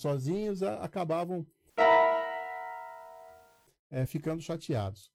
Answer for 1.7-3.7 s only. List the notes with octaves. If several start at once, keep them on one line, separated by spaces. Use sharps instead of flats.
A#4 E5 F#5 A#5 B5